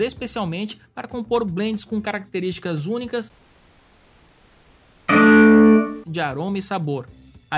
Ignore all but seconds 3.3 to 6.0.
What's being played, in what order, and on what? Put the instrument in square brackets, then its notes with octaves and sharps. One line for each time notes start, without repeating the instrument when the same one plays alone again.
[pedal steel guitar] A3 D4 D5 D#5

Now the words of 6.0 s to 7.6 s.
de aroma e sabor. A